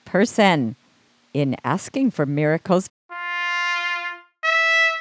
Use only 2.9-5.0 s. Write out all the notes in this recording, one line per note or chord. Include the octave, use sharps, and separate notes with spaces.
F4
E5